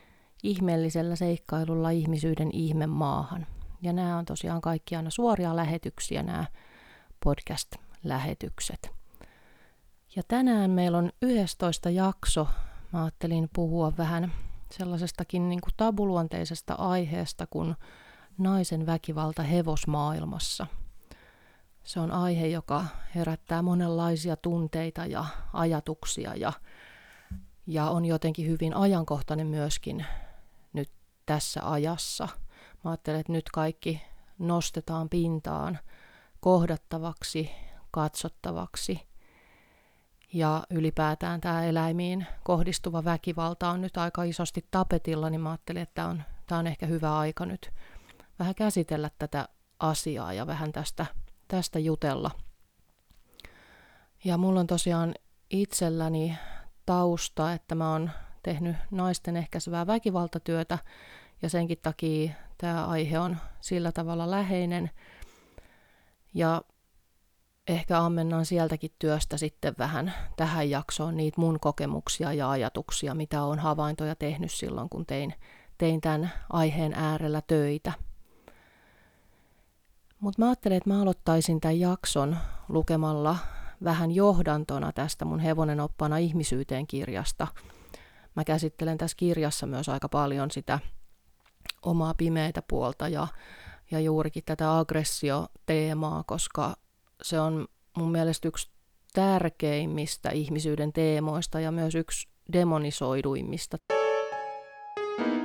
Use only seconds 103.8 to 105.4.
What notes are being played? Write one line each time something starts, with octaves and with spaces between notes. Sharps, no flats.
A4 C#5 D5 G#5
G#5
G#4
A#3 B3 D#4 E4